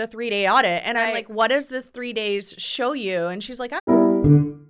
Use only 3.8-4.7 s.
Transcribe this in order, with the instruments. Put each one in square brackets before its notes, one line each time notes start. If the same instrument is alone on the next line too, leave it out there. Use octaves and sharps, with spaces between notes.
[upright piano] G3 B3 E4 A#4
[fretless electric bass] D3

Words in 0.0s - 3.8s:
the three day audit. And right. I'm like, what does this three days show? Show you? And she's like, I